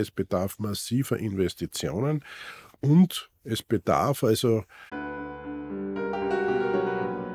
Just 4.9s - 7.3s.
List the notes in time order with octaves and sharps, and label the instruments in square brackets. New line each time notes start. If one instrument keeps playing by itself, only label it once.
[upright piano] D2 B4
D2
D3
G3
C#2 A#4
G4
C#2
F#4
B2 G4
A#4
F#3 C#5
B4
A#1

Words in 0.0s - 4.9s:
Es bedarf massiver Investitionen und es bedarf also